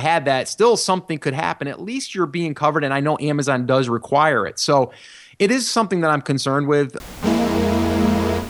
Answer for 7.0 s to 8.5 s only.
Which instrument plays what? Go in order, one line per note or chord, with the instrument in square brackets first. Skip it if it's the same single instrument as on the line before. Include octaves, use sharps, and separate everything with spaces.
[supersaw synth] F2 G#3 A#3 E4